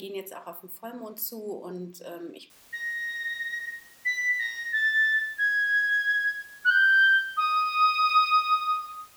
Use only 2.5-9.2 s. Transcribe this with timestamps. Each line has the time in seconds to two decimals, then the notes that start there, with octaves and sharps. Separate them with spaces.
2.73 A#6
4.05 B6
4.39 A#6
4.73 A6
5.38 G#6
6.65 F#6
6.70 G6
7.37 D#6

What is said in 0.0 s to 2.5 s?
gehen jetzt auch auf den Vollmond zu und ähm, ich